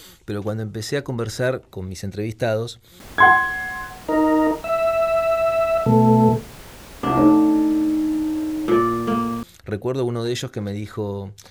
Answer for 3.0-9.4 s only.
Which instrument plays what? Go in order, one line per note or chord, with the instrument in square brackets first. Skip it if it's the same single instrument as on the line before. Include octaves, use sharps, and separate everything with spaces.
[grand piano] F#5 C6 G#6
[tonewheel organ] D#4 A#4
E5
B2 A3
[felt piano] C2 C3 F3 [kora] D4
[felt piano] A3 C#4 [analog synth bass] D#4
[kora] A#2 D5
A#3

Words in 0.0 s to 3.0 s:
Pero cuando empecé a conversar con mis entrevistados,